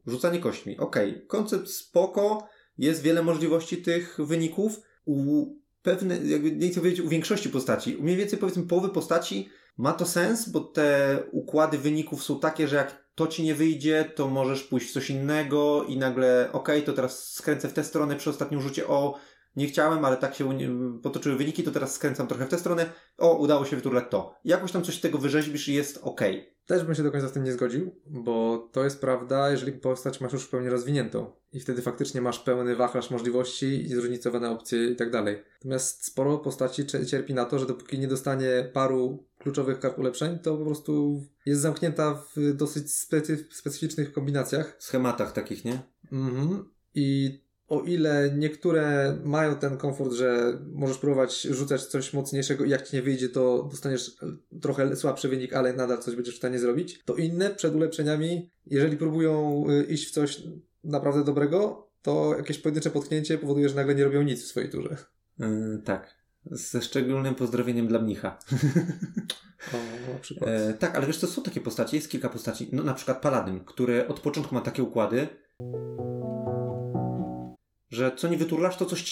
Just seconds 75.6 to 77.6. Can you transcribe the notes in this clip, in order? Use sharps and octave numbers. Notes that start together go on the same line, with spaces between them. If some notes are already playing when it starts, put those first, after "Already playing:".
Already playing: B2
A4
B2
A3
B2
B2
B1
B1